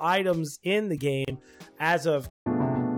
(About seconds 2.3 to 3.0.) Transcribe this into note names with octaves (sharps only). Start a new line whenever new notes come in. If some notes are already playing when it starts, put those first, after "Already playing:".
B2 F3 A3 D4 F4 G#4
C3
B2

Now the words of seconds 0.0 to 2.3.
items in the game, as of